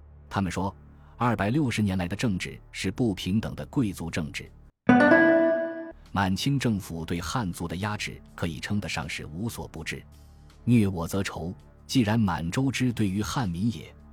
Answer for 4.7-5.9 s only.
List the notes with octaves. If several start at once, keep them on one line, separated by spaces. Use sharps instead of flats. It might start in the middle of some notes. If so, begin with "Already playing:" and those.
B3
D4
E4